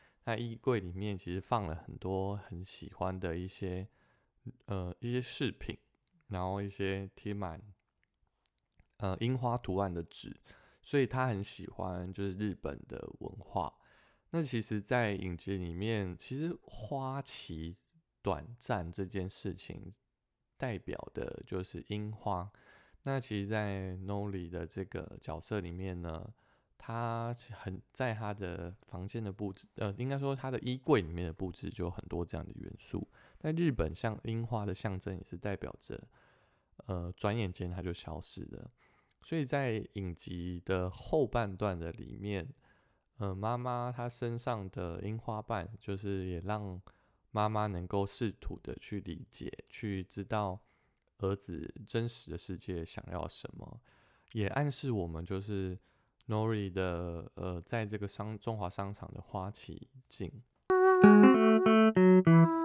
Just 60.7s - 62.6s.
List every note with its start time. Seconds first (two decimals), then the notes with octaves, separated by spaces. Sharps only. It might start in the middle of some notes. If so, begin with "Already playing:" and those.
Already playing: F#4
61.04 G#3
61.23 C4
61.34 A3
61.66 A3
61.96 F#3
62.27 E3 E4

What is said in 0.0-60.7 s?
那衣柜里面其实放了很多很喜欢的一些呃一些饰品，然后一些贴满呃樱花图案的纸。所以他很喜欢就是日本的文化。那其实，在影集里面，其实花期短暂这件事情，代表的就是樱花。那其实，在 Noli 的这个角色里面呢，他很在他的房间的布置，呃，应该说他的衣柜里面的布置就有很多这样的元素。在日本，像樱花的象征也是代表着，呃，转眼间它就消失了。所以在影集的后半段的里面，呃，妈妈她身上的樱花瓣，就是也让妈妈能够试图的去理解，去知道儿子真实的世界想要什么，也暗示我们就是 Nori 的呃，在这个商中华商场的花旗景，